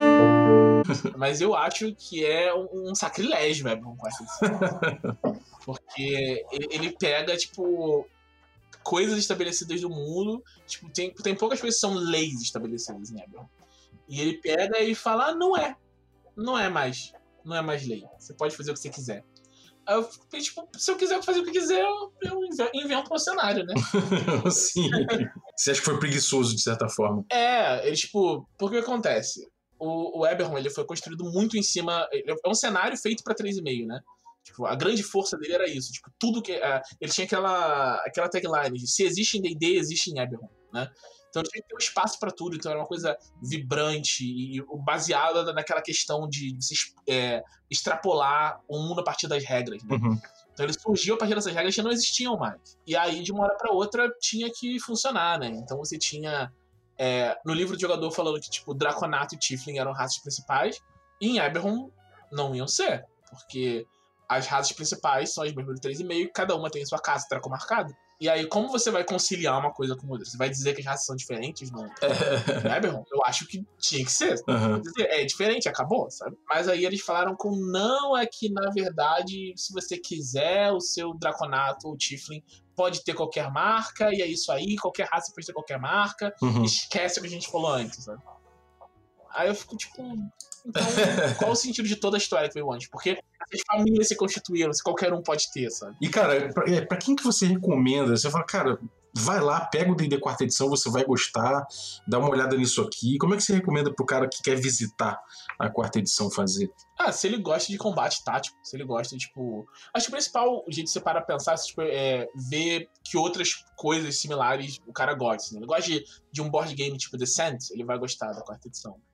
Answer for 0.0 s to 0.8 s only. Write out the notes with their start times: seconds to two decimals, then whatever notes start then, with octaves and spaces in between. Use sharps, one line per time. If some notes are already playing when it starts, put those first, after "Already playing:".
Already playing: A3 D4
0.19 A#2
0.45 A3